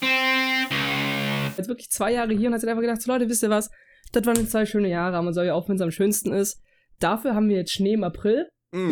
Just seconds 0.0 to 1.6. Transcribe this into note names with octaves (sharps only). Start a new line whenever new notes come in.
C4
C#2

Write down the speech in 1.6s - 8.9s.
jetzt wirklich zwei Jahre hier und hat sich einfach gedacht, so Leute, wisst ihr was, das waren jetzt zwei schöne Jahre, aber man soll ja auch, wenn es am schönsten ist. Dafür haben wir jetzt Schnee im April, mhm.